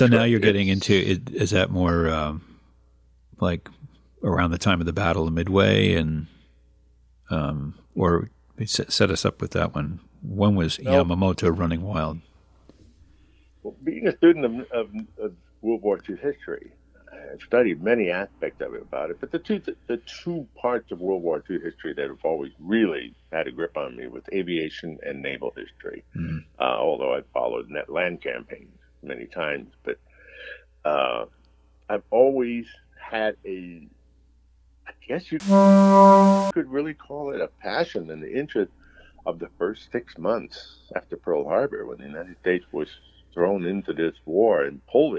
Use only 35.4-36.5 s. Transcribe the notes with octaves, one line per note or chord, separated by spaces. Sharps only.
G3